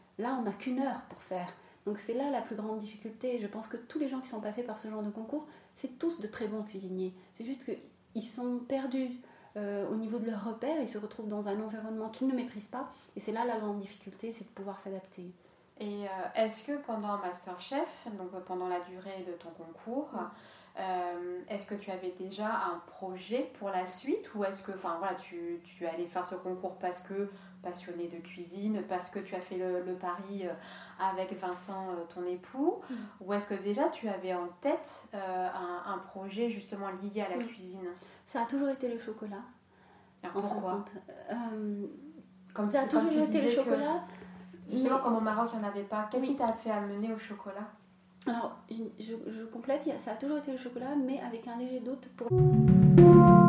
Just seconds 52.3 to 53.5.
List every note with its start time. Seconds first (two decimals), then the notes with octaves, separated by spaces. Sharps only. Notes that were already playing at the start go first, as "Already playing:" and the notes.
Already playing: C3 F#4
52.38 D3
52.53 A3
52.68 F#3
52.82 D3
52.98 D3 F4
53.13 A3
53.27 F#3